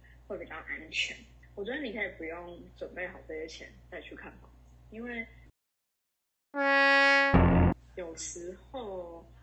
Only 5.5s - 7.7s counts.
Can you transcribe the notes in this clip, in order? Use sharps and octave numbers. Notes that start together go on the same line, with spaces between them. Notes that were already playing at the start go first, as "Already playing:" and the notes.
C#4
E1 F2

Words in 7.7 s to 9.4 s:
有时候